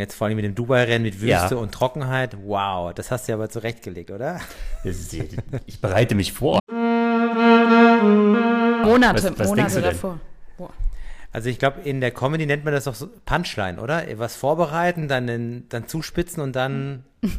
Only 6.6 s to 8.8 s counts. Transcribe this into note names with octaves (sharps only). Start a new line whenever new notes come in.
A#3
A#3
A#3
G#3
A#3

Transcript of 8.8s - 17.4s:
Monate, was, was Monate davor. Boah. Also ich glaube, in der Comedy nennt man das doch so Punchline, oder? Was vorbereiten, dann, in, dann zuspitzen und dann